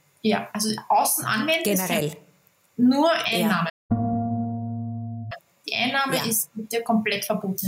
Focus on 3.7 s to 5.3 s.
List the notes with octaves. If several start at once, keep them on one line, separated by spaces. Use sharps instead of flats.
A2 A#3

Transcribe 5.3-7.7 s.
Ja. Die Einnahme ja. ist bitte komplett verboten